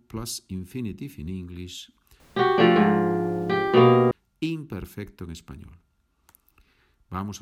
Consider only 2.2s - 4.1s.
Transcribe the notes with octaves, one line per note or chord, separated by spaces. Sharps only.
F#4 G4
F3 A3 D4
G#2
G4
B2 A#3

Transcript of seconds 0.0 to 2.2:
plus infinitive in English,